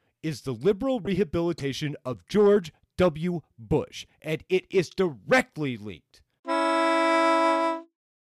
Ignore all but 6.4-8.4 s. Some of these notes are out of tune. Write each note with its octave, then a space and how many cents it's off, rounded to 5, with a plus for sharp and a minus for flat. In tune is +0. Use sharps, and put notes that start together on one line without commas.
C#4 +5 E4 +0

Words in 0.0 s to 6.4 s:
is the liberal rehabilitation of George W. Bush, and it is directly linked